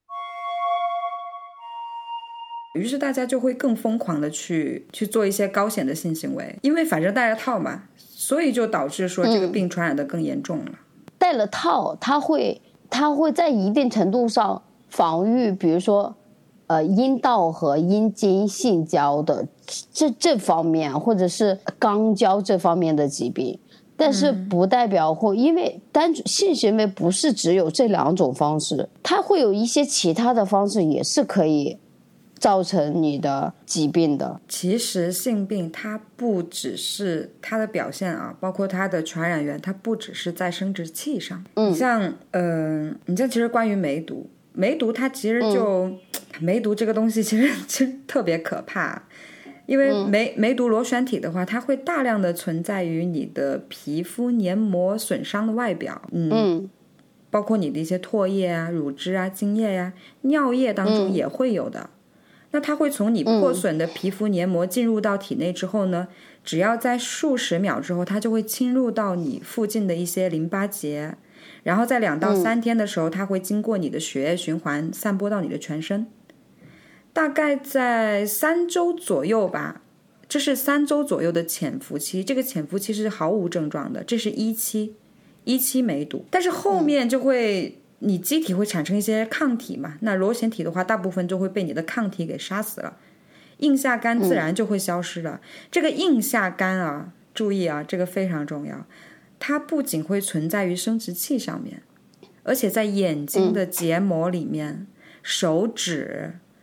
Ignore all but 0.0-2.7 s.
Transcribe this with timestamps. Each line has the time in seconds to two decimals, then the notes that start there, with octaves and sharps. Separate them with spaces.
0.10 F5 C#6
1.59 A#5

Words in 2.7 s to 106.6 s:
于是大家就会更疯狂的去去做一些高险的性行为，因为反正戴了套嘛，所以就导致说这个病传染的更严重了。戴了套，它会它会在一定程度上防御，比如说呃阴道和阴茎性交的这这方面，或者是肛交这方面的疾病。但是不代表会，因为单纯性行为不是只有这两种方式，它会有一些其他的方式也是可以造成你的疾病的。其实性病它不只是它的表现啊，包括它的传染源，它不只是在生殖器上。嗯，你像嗯、呃，你像其实关于梅毒，梅毒它其实就、梅毒这个东西其实 其实特别可怕。因为梅梅毒螺旋体的话，它会大量的存在于你的皮肤黏膜损伤的外表，嗯，嗯。包括你的一些唾液啊、乳汁啊、精液呀、尿液当中也会有的。那它会从你破损的皮肤黏膜进入到体内之后呢，只要在数十秒之后，它就会侵入到你附近的一些淋巴结，然后在两到三天的时候，它会经过你的血液循环散播到你的全身。大概在三周左右吧，这是三周左右的潜伏期。这个潜伏期是毫无症状的，这是一期，一期梅毒。但是后面就会，你机体会产生一些抗体嘛？那螺旋体的话，大部分就会被你的抗体给杀死了，硬下杆自然就会消失了。这个硬下杆啊，注意啊，这个非常重要。它不仅会存在于生殖器上面，而且在眼睛的结膜里面、手指。